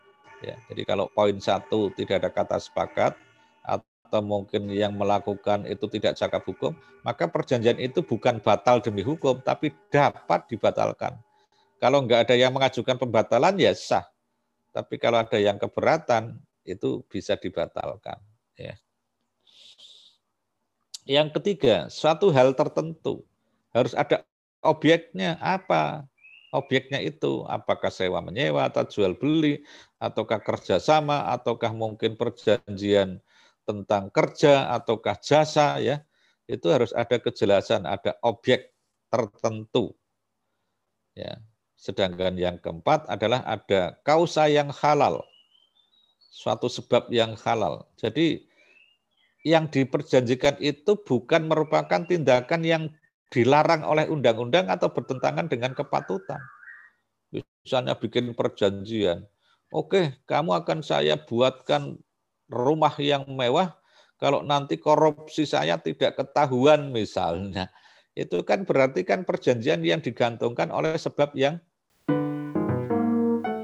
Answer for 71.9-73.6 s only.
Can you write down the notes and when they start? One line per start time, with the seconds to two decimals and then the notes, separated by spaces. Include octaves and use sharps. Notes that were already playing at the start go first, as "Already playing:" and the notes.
72.08 D3 B4
72.55 D#3 F3 G#3
72.69 B2
72.90 G#2 A#3
73.44 A3 F#5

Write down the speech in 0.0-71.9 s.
Ya, jadi kalau poin satu tidak ada kata sepakat atau mungkin yang melakukan itu tidak cakap hukum, maka perjanjian itu bukan batal demi hukum, tapi dapat dibatalkan. Kalau enggak ada yang mengajukan pembatalan ya sah. Tapi kalau ada yang keberatan itu bisa dibatalkan. Ya. Yang ketiga, suatu hal tertentu harus ada objeknya apa? Objeknya itu apakah sewa menyewa atau jual beli ataukah kerjasama ataukah mungkin perjanjian tentang kerja ataukah jasa ya. Itu harus ada kejelasan ada objek tertentu. Ya. Sedangkan yang keempat adalah ada kausa yang halal suatu sebab yang halal. Jadi yang diperjanjikan itu bukan merupakan tindakan yang dilarang oleh undang-undang atau bertentangan dengan kepatutan. Misalnya bikin perjanjian, oke kamu akan saya buatkan rumah yang mewah kalau nanti korupsi saya tidak ketahuan misalnya. Itu kan berarti kan perjanjian yang digantungkan oleh sebab yang